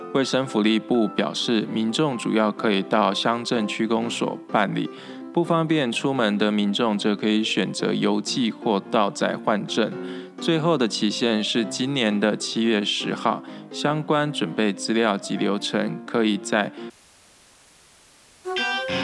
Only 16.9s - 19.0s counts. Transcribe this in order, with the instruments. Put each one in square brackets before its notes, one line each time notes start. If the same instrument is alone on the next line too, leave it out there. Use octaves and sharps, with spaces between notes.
[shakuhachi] F#4
[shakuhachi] B3 [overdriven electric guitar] G4
[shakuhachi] C5
[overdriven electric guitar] F#2 C3